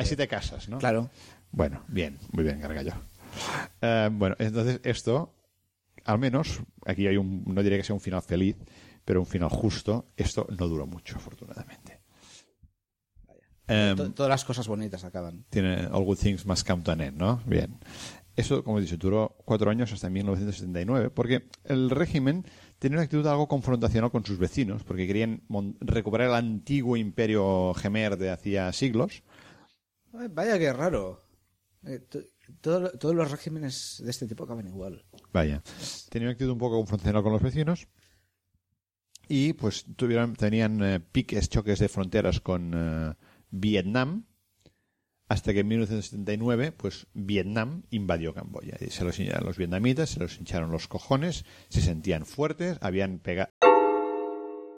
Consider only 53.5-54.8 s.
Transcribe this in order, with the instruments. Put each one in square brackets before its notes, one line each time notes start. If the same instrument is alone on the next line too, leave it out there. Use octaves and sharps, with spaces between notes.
[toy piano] D#4 E4 G4 G#4 B4 F5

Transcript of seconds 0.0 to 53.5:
así te casas, ¿no? Claro. Bueno, bien, muy bien, Gargallo. Eh, bueno, entonces esto, al menos, aquí hay un, no diría que sea un final feliz, pero un final justo. Esto no duró mucho, afortunadamente. Em, To- todas las cosas bonitas acaban. tiene All Good Things Must Come to an End, ¿no? Bien. Eso, como he dicho, duró cuatro años hasta 1979, porque el régimen tenía una actitud algo confrontacional con sus vecinos, porque querían recuperar el antiguo imperio gemer de hacía siglos. Ay, vaya que raro. Eh, to- todo- todos los regímenes de este tipo acaban igual. Vaya. Tenía una actitud un poco confrontacional con los vecinos. Y pues tuvieron, tenían eh, piques, choques de fronteras con eh, Vietnam. Hasta que en 1979, pues Vietnam invadió Camboya. Y se los, los vietnamitas se los hincharon los cojones, se sentían fuertes, habían, pega-